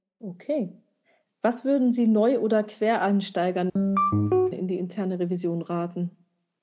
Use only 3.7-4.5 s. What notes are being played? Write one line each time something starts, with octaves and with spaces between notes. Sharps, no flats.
G3
D6
G#2
F#4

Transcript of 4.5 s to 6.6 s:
in die interne Revision raten?